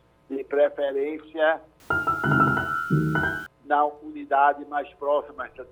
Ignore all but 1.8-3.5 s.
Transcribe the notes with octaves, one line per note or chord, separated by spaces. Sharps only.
F6
E6
C#2 C3 D#3 F#6
F6
E6
F6
F#6
D#2 D#3 F#3 A3
F#6
G6